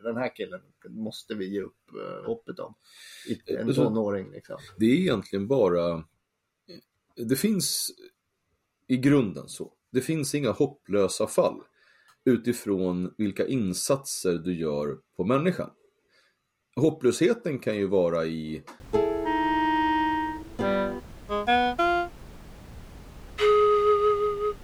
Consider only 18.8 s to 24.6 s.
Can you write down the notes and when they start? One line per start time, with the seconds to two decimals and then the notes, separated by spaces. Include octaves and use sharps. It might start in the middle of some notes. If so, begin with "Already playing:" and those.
18.93 E4 G#4 A4
19.26 D#4
20.59 G3 B3 F4 G4
21.30 G#3
21.47 B3
21.79 F4
23.39 G#4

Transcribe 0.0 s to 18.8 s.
Den här killen måste vi ge upp uh, hoppet om. En alltså, tonåring liksom. Det är egentligen bara det finns i grunden så. Det finns inga hopplösa fall utifrån vilka insatser du gör på människan. Hopplösheten kan ju vara i